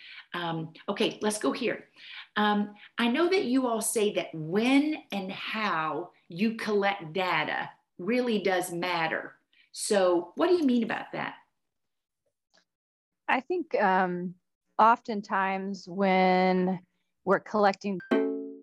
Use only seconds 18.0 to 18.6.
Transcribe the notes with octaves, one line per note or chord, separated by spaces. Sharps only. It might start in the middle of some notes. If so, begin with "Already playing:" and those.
Already playing: G6
A3 C#4 F#4 A4